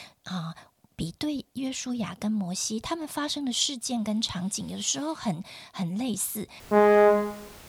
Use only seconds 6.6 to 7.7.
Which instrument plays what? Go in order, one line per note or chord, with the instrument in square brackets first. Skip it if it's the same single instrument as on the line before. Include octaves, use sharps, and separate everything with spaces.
[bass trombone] G#3